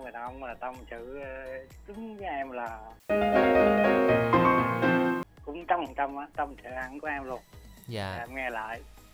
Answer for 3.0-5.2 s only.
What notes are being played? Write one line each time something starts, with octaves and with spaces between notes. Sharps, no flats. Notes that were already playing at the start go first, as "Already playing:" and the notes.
G#3 D#5
F5
C4 F#4 A#4 C#5 D#5
F5
G#3 D#5
F5
D#5
C4 F#4 A#4 C#5
A#2 D#5
F3 C4 F4 C5 C6
C#6
A#2
F3 C4 F4 C5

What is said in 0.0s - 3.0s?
người đàn ông là tâm sự ờ, đúng với em là